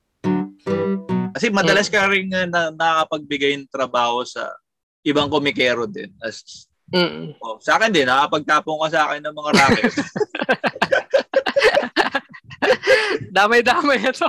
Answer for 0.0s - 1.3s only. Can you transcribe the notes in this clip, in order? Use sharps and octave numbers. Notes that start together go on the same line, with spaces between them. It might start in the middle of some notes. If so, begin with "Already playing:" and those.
D2 D3 F#3
G2 E3 G3
B2 F#3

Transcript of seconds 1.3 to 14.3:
Kasi madalas ka rin uh, na, nakakapagbigay ng trabaho sa ibang komikero din. As, Mm. oh, sa akin din, nakapagtapong ka sa akin ng mga racket. damay-damay ito.